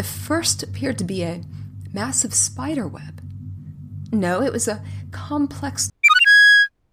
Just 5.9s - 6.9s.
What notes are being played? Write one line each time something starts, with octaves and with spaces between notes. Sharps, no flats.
D7
D#6
F#6
F7
G#6